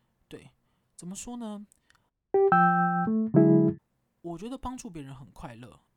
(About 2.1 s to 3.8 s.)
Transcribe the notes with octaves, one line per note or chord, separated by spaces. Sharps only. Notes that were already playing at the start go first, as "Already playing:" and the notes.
G4
F3 G5 E6 G6
A3
D3 F#3 G#3 E4 G#4